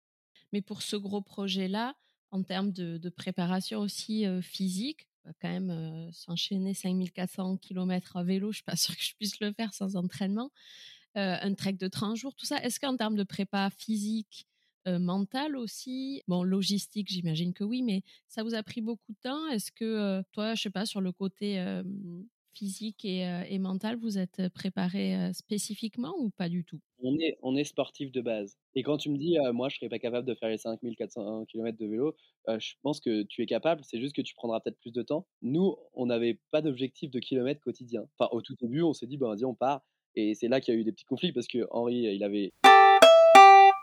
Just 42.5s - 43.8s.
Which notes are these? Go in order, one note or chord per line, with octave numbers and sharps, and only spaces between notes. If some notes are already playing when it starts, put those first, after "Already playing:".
G4 A4
E5
G4